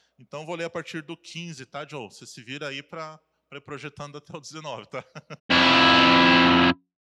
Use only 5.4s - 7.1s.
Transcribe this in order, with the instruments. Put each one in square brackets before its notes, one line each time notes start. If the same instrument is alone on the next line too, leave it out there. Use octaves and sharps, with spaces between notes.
[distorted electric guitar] F2 E4